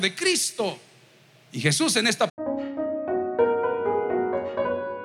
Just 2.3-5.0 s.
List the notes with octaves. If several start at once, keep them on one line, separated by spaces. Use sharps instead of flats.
D#4
C#4
D#4
F#4
A#4
B4
G#4
F#4
C#5
C#5
B4